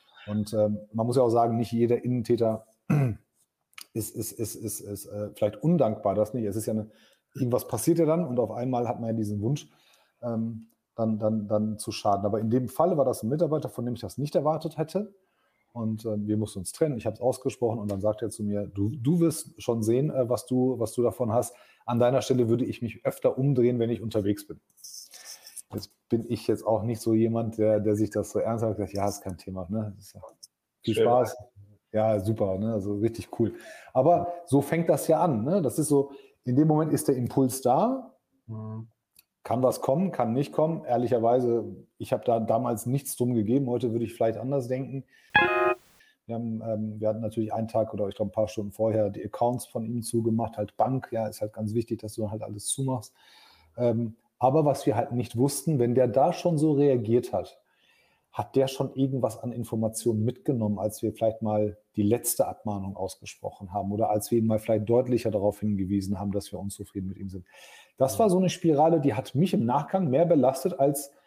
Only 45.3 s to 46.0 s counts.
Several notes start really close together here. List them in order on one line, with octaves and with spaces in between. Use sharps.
G#5 C5 F4 F#4 D#5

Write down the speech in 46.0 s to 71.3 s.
Wir, haben, ähm, wir hatten natürlich einen Tag oder ich glaube ein paar Stunden vorher die Accounts von ihm zugemacht, halt Bank. Ja, ist halt ganz wichtig, dass du halt alles zumachst. Ähm, aber was wir halt nicht wussten, wenn der da schon so reagiert hat, hat der schon irgendwas an Informationen mitgenommen, als wir vielleicht mal die letzte Abmahnung ausgesprochen haben oder als wir ihn mal vielleicht deutlicher darauf hingewiesen haben, dass wir unzufrieden mit ihm sind. Das war so eine Spirale, die hat mich im Nachgang mehr belastet als,